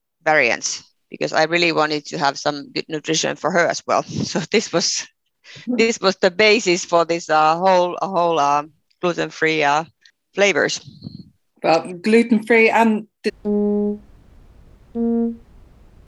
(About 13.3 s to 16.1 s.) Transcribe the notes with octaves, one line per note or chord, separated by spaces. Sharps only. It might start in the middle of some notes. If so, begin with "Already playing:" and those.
G#3
A#3